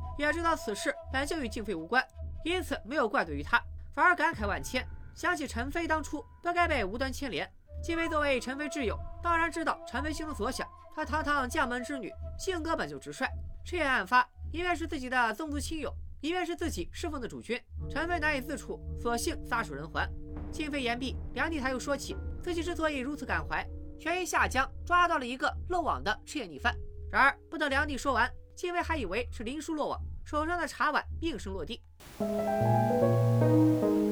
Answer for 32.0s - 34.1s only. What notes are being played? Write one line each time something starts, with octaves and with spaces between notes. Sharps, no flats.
G#3 E5
E5
G5
A#2 G#5
G5
B4
A#2 C#5
D#4 B4
G#3 A#4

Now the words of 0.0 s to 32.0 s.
也知道此事本就与静妃无关，因此没有怪罪于他，反而感慨万千，想起陈妃当初不该被无端牵连。静妃作为陈妃挚友，当然知道陈妃心中所想。她堂堂将门之女，性格本就直率。赤焰案发，一面是自己的宗族亲友，一面是自己侍奉的主君，陈妃难以自处，索性撒手人寰。禁妃言毕，梁帝才又说起自己之所以如此感怀，全因下江抓到了一个漏网的赤焰逆犯。然而不等梁帝说完。禁妃还以为是林殊落网，手上的茶碗应声落地。